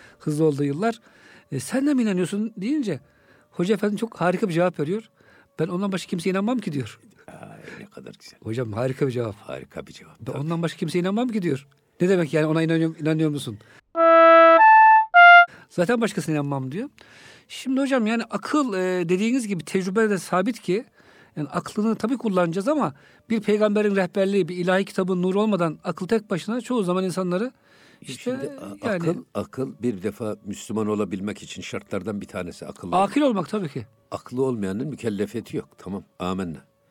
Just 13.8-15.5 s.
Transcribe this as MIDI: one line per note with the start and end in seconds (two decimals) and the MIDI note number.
13.97 14.57 64
14.59 15.01 81
15.15 15.42 77